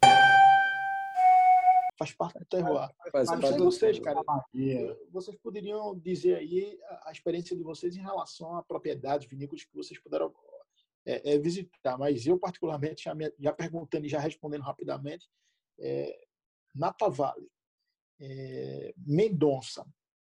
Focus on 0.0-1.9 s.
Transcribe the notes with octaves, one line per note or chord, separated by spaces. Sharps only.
G5
F#5